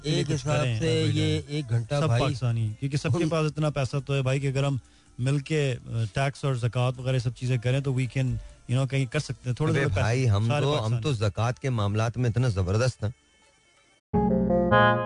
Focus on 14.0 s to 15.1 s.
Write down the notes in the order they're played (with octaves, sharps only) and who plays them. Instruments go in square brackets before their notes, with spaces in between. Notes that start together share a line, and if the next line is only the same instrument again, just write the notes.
[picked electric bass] C2 F#3 A3 [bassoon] G#4
[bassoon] C3
F3
[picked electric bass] A#2 [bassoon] F3 [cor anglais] G#3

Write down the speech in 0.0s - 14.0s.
के लिए एक कुछ हिसाब करें से ये एक घंटा सब भाई। पाकिस्तानी क्योंकि सबके पास इतना पैसा तो है भाई कि अगर हम मिलके टैक्स और जक़ात वगैरह सब चीज़ें करें तो वी कैन यू नो कहीं कर सकते हैं। थोड़े थोड़े भाई हम तो हम तो जक़ात के मामलात में इतना ज़बरदस्त हैं।